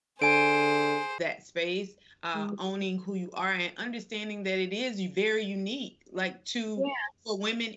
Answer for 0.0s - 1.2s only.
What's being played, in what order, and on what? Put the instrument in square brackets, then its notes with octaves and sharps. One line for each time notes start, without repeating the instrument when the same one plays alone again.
[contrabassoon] D3 [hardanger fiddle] G#4 C5 [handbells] G#5 D7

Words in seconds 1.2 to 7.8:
that space, uh, mm-hmm. owning who you are and understanding that it is very unique, like to yes. for women